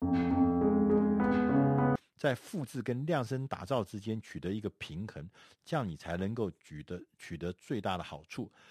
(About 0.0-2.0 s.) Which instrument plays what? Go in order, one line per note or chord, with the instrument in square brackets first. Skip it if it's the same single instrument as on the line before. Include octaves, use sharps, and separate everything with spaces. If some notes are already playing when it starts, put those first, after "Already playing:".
[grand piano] F2
F2
G#3
G#3
B3
C#3
B3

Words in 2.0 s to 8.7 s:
在复制跟量身打造之间取得一个平衡，这样你才能够取得取得最大的好处。